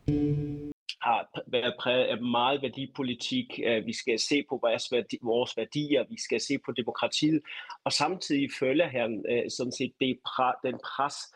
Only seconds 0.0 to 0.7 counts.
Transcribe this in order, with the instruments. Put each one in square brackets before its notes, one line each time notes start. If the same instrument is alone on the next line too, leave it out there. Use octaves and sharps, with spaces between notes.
[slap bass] D3